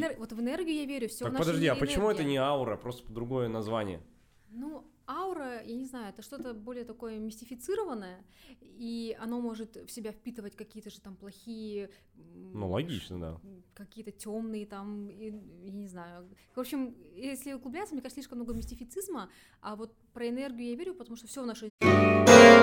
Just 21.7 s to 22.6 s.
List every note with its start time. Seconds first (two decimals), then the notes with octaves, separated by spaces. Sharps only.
21.82 G2 A3 F#4 D#5
22.27 C#3 A#3 C4 B4 C5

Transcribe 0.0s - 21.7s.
энер... Вот в энергию я верю, все Так подожди, а почему это не аура, просто другое название? Ну, аура, я не знаю, это что-то более такое мистифицированное, и оно может в себя впитывать какие-то же там плохие... Ну, логично, да. Какие-то темные там, я не знаю. В общем, если углубляться, мне кажется, слишком много мистифицизма, а вот про энергию я верю, потому что все в нашей